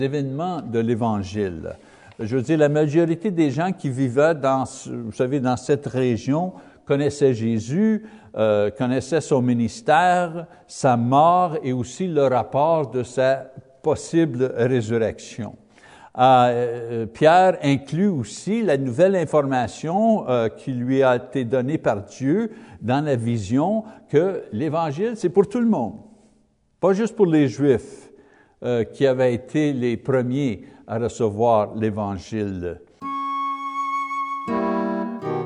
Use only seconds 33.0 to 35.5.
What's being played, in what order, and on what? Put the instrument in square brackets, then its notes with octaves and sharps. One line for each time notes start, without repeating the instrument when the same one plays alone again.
[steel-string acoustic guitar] C#4 [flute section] C#6
[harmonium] G3 E4 [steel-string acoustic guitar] A#3 B3
[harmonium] B2 D#3 G4 [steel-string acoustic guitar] D#4 C#5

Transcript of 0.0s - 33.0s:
événements de l'Évangile. Je veux dire, la majorité des gens qui vivaient dans, vous savez, dans cette région connaissaient Jésus, euh, connaissaient son ministère, sa mort et aussi le rapport de sa possible résurrection. Euh, Pierre inclut aussi la nouvelle information euh, qui lui a été donnée par Dieu dans la vision que l'Évangile, c'est pour tout le monde, pas juste pour les Juifs euh, qui avaient été les premiers à recevoir l'Évangile